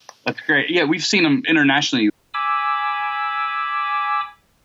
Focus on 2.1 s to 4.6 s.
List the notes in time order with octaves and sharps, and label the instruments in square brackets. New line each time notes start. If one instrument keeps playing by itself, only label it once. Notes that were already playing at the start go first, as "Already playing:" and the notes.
[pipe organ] G#5 B5 D6 E6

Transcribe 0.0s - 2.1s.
That's great. Yeah, we've seen them internationally.